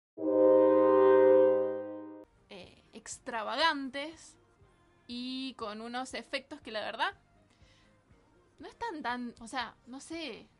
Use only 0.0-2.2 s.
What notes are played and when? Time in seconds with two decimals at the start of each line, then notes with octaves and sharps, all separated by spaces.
0.20 G#2 D#4 G4 B4 C5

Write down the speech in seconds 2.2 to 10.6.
eh, extravagantes y con unos efectos que la verdad no están tan, o sea, no sé.